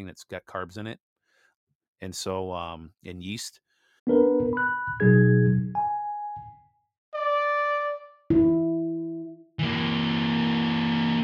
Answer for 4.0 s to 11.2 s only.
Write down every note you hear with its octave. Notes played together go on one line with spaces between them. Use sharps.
B3 D4 A#4 B4
B5 F#6
B2 F#3 D#4 G#4 G#6
G#5
D5
E4
E3 A#3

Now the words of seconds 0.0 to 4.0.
that's got carbs in it and so um, and yeast.